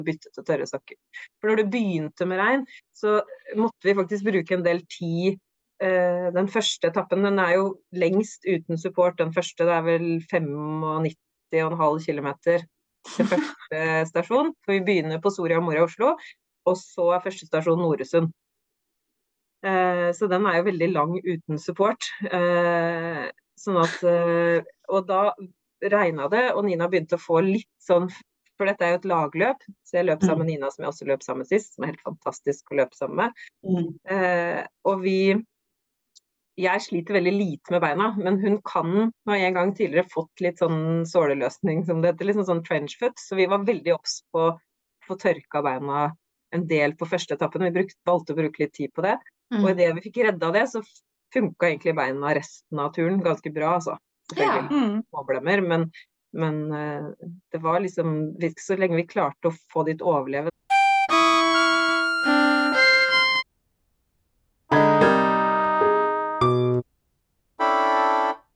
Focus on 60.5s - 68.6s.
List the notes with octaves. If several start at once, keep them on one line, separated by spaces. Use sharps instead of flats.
G5
E4 C#6 D#6
F6
C4 D4
C5 C7
C6
D3 G#3 D#4 A#5 B5 G#6
C3 G3 A#4 G#6
G#4
B2 D6
C#4 D4 E4 A4 G5 B5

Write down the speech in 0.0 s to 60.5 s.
å bytte til tørre sokker. For når det begynte med regn, så måtte vi faktisk bruke en del tid eh, Den første etappen den er jo lengst uten support. Den første det er vel 95,5 km til første stasjon. For vi begynner på Soria Moria Oslo, og så er første stasjon Noresund. Eh, så den er jo veldig lang uten support. Eh, sånn at eh, Og da regna det, og Nina begynte å få litt sånn For dette er jo et lagløp, så jeg løp sammen med Nina, som jeg også løp sammen med sist, som er helt fantastisk å løpe sammen med. Mm. Og vi Jeg sliter veldig lite med beina, men hun kan har en gang tidligere fått litt sånn såleløsning, som det heter, liksom sånn trenchfoot, så vi var veldig obs på å få tørka beina en del på første etappen. Vi brukte, valgte å bruke litt tid på det. Og Mm. idet vi fikk redda det, så funka egentlig beina resten av turen ganske bra, altså. Selvfølgelig Mm. småblemmer, men, men eh, det var liksom Så lenge vi klarte å få de til å overleve